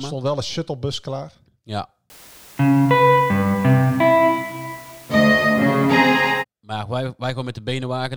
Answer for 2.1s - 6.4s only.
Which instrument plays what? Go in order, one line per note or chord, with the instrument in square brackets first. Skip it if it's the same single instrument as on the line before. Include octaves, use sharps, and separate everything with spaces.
[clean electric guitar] C#3
B4
G2
C3
E4
[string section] D2 D#5
C#3
C4 G#4 A#5